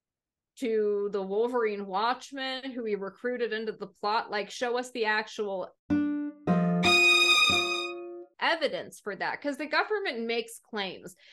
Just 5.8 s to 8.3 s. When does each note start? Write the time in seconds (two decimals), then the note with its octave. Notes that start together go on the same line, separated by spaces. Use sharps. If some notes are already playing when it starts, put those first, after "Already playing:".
5.90 D4
6.47 F3 A4 D#5
6.85 F4 D#6
7.49 F4 C#5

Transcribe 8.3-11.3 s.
evidence for that. Because the government makes claims.